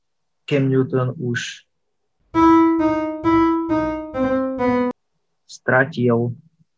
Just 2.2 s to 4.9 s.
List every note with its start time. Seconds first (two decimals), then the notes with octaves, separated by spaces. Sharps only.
2.35 E4
2.80 D#4
3.24 E4
3.70 D#4
4.14 C4
4.59 B3